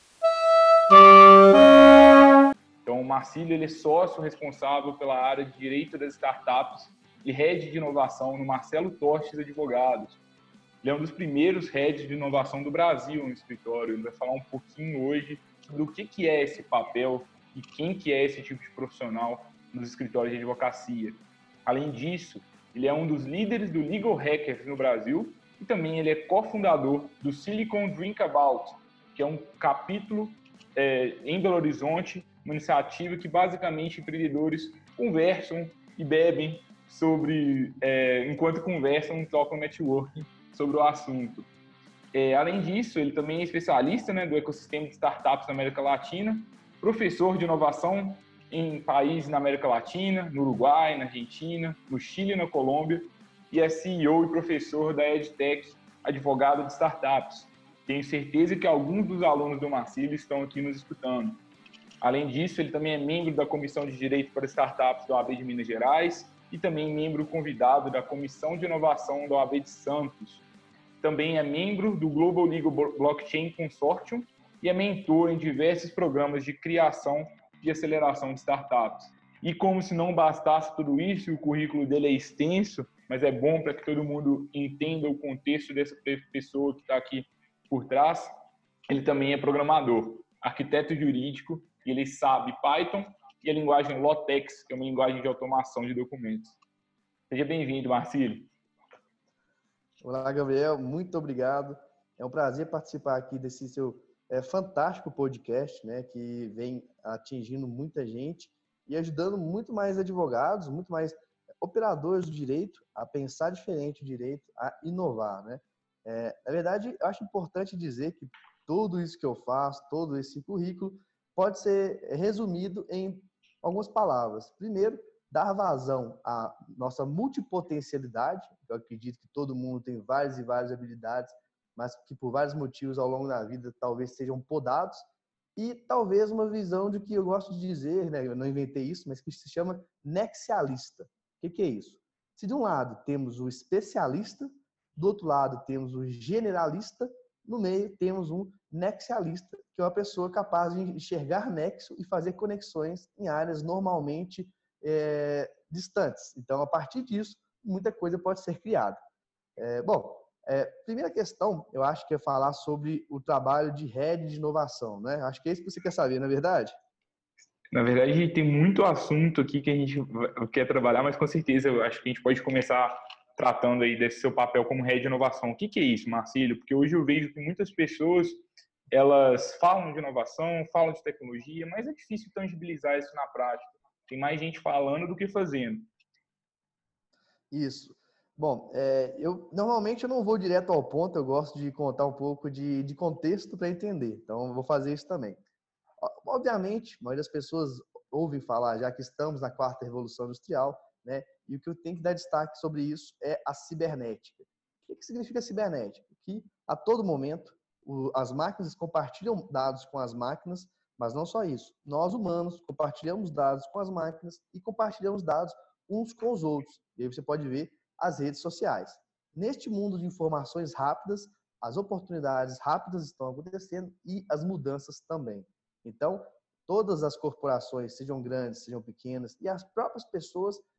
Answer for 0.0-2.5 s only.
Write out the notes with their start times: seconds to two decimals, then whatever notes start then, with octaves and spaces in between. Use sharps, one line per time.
0.24 E5
0.91 G3 D6
1.54 C#4 D#5